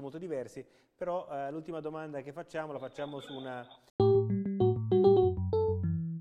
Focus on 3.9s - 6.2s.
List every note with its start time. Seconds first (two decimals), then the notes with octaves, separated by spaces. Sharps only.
4.00 A2 G4
4.15 A2
4.30 G3
4.46 G3
4.60 A2 F#4
4.76 A2
4.92 G3 F#4
5.04 A2 G4
5.17 F#4
5.23 F#2
5.37 F#2
5.53 F#2 A4
5.68 F#2
5.84 E3